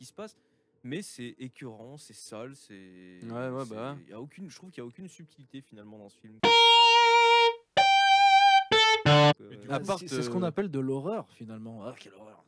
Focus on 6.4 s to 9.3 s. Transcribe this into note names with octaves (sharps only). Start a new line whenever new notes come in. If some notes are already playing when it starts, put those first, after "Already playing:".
A#4
G5
A4
D3